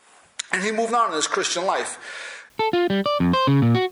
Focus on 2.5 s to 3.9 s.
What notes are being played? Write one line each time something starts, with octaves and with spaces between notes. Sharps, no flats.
A4
F4
G3
D5
F2
C5
C#3
A#2
F#4